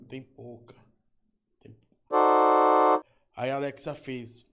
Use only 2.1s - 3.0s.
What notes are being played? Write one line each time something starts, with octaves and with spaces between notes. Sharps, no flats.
D#4 F#4 A4 C5 D5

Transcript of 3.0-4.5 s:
Aí a Alexa fez.